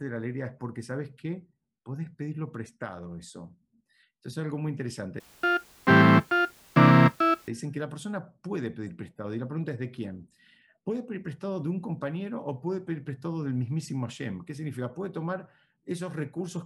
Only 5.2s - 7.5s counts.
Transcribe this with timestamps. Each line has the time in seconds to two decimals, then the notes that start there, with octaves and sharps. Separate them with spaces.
5.43 F4
5.87 A2 E3 G3 C4 G4
6.31 F4
6.76 C3 E3 A#3 D4
7.20 E4